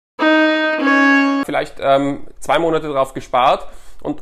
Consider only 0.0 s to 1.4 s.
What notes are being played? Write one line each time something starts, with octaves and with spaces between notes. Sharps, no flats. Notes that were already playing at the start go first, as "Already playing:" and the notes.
D#4
C#4 C#5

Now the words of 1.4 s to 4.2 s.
vielleicht ähm, zwei Monate darauf gespart und